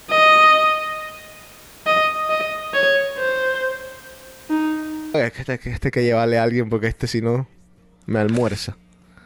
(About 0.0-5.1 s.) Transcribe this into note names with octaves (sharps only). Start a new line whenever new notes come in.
D#5
D#5
D#5
C#5
C5
D#4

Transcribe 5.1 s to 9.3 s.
ver, que este, que este hay que llevarle a alguien porque este si no me almuerza.